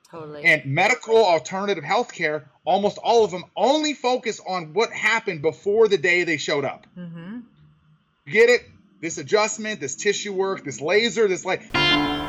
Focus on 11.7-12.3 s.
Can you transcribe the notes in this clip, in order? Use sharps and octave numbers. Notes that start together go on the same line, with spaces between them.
D2 F4
D3
D3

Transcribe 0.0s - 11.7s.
Totally. And medical alternative healthcare, almost all of them only focus on what happened before the day they showed up. mm-hmm. Get it? This adjustment, this tissue work, this laser, this light.